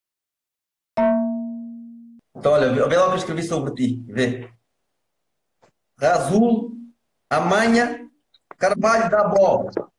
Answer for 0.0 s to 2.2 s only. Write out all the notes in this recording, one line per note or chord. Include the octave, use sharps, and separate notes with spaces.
A#3 E5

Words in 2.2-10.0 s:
Então, olha, vê lá o que eu escrevi sobre ti. Vê. Razul, Amanha, Carvalho da Bola.